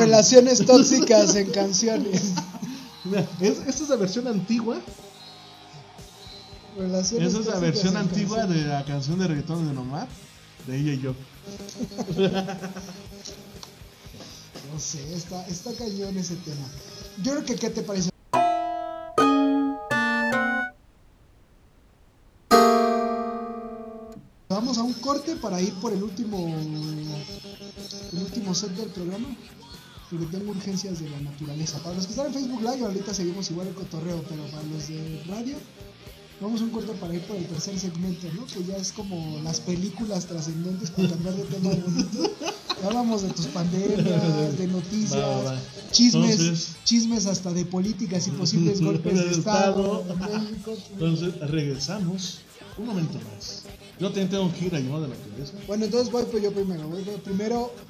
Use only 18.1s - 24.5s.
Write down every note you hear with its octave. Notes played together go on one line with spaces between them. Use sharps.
E4 F5 A5 B5
C#4 A4 D#5 F#5 G#5
A#3 D4 A5
C4 F#5
A3 A#3 G4 G#4